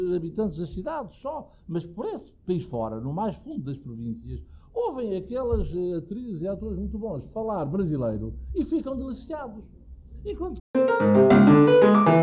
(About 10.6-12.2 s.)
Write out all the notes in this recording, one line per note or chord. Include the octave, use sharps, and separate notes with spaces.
C4
A#4
G#2
C3
C#2
D3
B4
G#3
D6
E3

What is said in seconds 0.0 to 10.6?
habitantes das cidades só, mas por esse país fora, no mais fundo das províncias, ouvem aquelas eh, atrizes e atores muito bons falar brasileiro e ficam deliciados. Enquanto